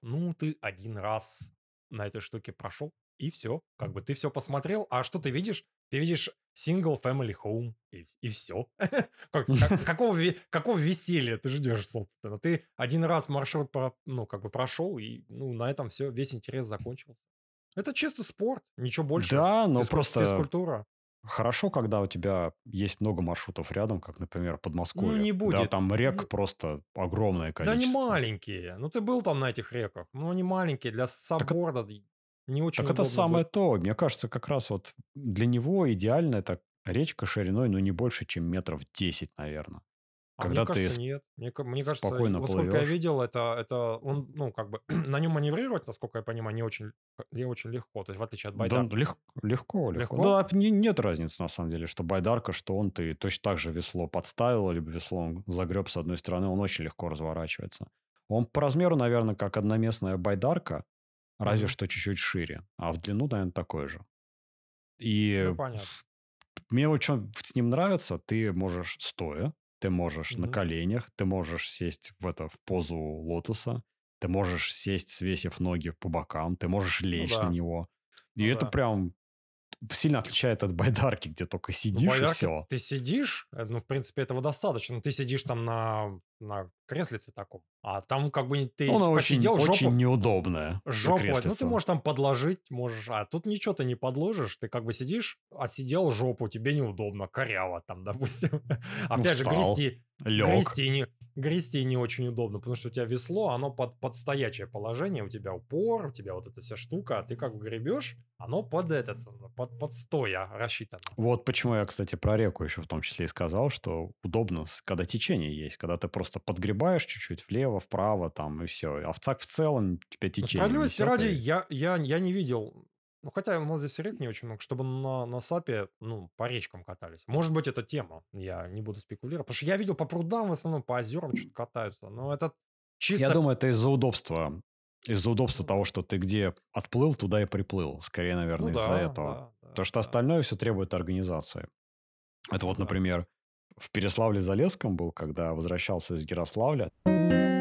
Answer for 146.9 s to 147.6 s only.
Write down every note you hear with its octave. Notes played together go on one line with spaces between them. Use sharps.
F#3 D#4
E3
F3
C4
F#3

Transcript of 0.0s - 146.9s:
Ну, ты один раз на этой штуке прошел, и все. Как бы ты все посмотрел, а что ты видишь? Ты видишь single family home, и, и все. как, как, какого, какого веселья ты ждешь, собственно? Ты один раз маршрут про, ну, как бы прошел, и ну, на этом все, весь интерес закончился. Это чисто спорт, ничего больше. Да, но Физкуль... просто... Физкультура. Хорошо, когда у тебя есть много маршрутов рядом, как, например, Подмосковье. Ну, не будет. Да, там рек ну... просто огромное количество. Да, не маленькие. Ну, ты был там на этих реках. Ну, они маленькие. Для сабборда так, не очень Так это самое будет. то. Мне кажется, как раз вот для него идеально это речка шириной, ну, не больше, чем метров 10, наверное. А Когда мне ты кажется, нет. Мне, мне кажется, спокойно вот сколько я видел, это, это он, ну, как бы, на нем маневрировать, насколько я понимаю, не очень, не очень легко. То есть, в отличие от Да, байдарки. лег- легко, легко. Легко? Да, не- нет разницы, на самом деле, что байдарка, что он, ты точно так же весло подставил, либо веслом загреб с одной стороны, он очень легко разворачивается. Он по размеру, наверное, как одноместная байдарка, разве Мгм. что чуть-чуть шире, а в длину, наверное, такой же. И Ну, понятно. мне вот что с ним нравится, ты можешь стоя, ты можешь на Мгм. коленях, ты можешь сесть в это в позу лотоса, ты можешь сесть, свесив ноги по бокам, ты можешь лечь Ну да. на него. И Ну это да. прям сильно отличает от байдарки, где только Ну, сидишь и байдарки все. ты сидишь, э, ну, в принципе, этого достаточно. Ты сидишь там на, на креслице таком, а там как бы ты Она очень, посидел, жопу, очень неудобная. жопу, ну, ты можешь там подложить, можешь, а тут ничего ты не подложишь, ты как бы сидишь, а сидел жопу, тебе неудобно, коряво там, допустим. Опять же, встал, грести, Лег. грести не, грести не очень удобно, потому что у тебя весло, оно под, под стоячее положение, у тебя упор, у тебя вот эта вся штука, а ты как гребешь, оно под этот, под, под стоя рассчитано. Вот почему я, кстати, про реку еще в том числе и сказал, что удобно, когда течение есть, когда ты просто подгребаешь чуть-чуть влево, вправо, там, и все. А в ЦАК в целом тебя Ну, течение справедливости ради, и- я, я, я не видел, ну, хотя у нас здесь рек не очень много, чтобы на, на САПе, ну, по речкам катались. Может быть, это тема, я не буду спекулировать, потому что я видел по прудам в основном, по озерам что-то катаются, но это чисто... Я думаю, это из-за удобства. Из-за удобства того, что ты где отплыл, туда и приплыл. Скорее, ну, наверное, из-за да, этого. да, да, Потому что да. остальное все требует организации. Это вот, Да. например, в Переславле-Залесском был, когда возвращался из Ярославля.